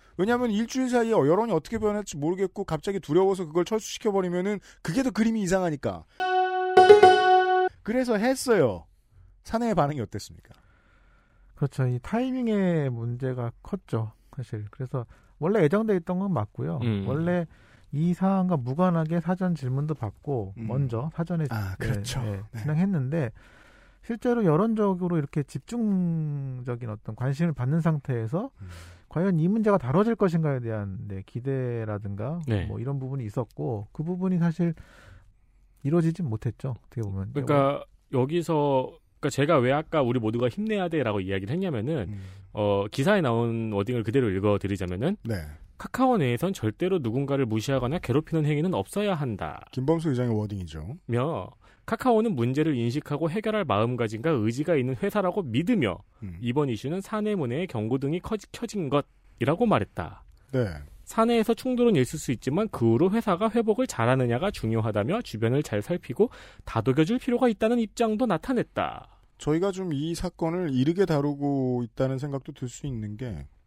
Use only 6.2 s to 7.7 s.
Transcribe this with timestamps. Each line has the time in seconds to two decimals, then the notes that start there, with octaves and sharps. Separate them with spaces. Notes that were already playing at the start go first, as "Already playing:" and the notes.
Already playing: F#4
6.77 F#4
6.89 G#4
7.03 F#4